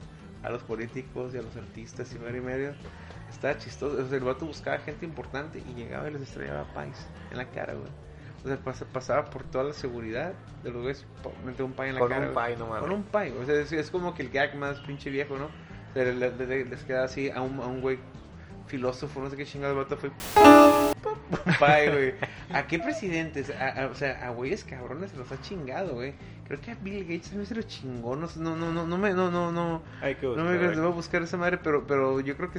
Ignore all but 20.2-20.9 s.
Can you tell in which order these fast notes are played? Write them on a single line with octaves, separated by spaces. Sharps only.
G#4 E4 D4